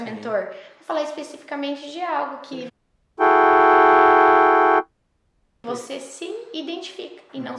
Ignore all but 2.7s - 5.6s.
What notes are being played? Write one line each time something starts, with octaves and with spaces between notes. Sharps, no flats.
E4 F#4 G#4 A4 G5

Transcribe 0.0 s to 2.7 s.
mentor vai falar especificamente de algo que Perfeito.